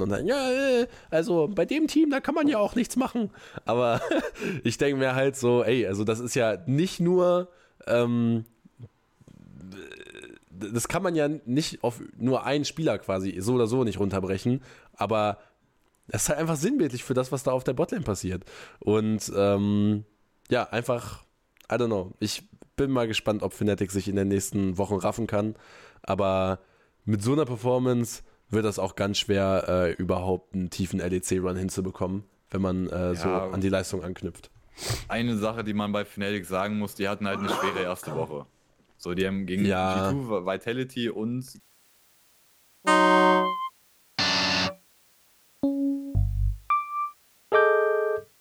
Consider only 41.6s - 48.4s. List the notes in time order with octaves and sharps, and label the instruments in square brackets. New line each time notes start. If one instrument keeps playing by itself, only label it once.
[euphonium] F#3 [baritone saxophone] D#4 [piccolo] C6
[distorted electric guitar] F#2 D4
[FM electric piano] C#4
G1
D6
[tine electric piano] G#4 A4 D#5 D6 G6